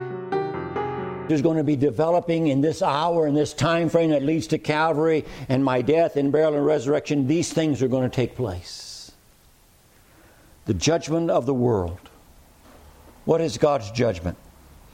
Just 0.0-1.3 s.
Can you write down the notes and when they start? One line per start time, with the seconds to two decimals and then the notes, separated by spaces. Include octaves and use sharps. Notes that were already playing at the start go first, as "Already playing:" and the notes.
Already playing: C3 F#4
0.10 F#3
0.32 D#3 G4
0.54 F2
0.76 C3 G#4
0.98 F#3